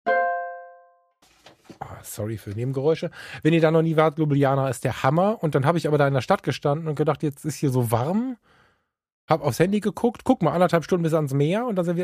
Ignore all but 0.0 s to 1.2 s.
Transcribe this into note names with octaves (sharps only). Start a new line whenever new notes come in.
C5 F5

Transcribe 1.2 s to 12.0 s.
Oh, sorry für Nebengeräusche. Wenn ihr da noch nie wart, Ljubljana ist der Hammer. Und dann habe ich aber da in der Stadt gestanden und gedacht, jetzt ist hier so warm hab aufs Handy geguckt, guck mal, anderthalb Stunden bis ans Meer und dann sind wir